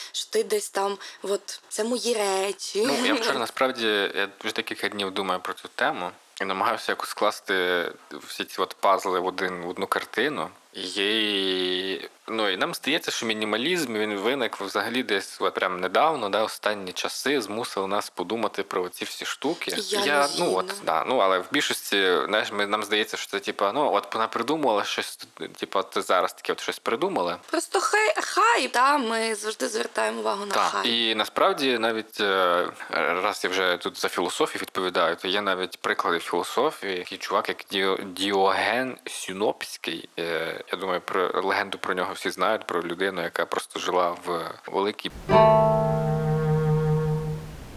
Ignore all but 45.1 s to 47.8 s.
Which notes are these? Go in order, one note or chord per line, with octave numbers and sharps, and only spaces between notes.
D#3 A3 E4 G4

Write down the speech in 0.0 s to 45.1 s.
що ти десь там, от це мої речі. Ну, я вчора насправді я вже декілька днів думаю про цю тему і намагався якось скласти всі ці от пазли в один в одну картину. І, ну, і нам здається, що мінімалізм він виник взагалі десь от прям недавно, да, останні часи змусили нас подумати про ці всі штуки. Я не ну, от, да, ну, але в більшості, знаєш, ми, нам здається, що це типа, ну, от вона придумала щось, типа, ти зараз таке от щось придумала. Просто хай хайп, та ми завжди звертаємо увагу на Так, хайп. і насправді навіть е, раз я вже тут за філософію відповідаю, то є навіть приклади філософії, такий чувак, як Діо- Діоген Сюнопський. Я думаю, про легенду про нього всі знають, про людину, яка просто жила в великій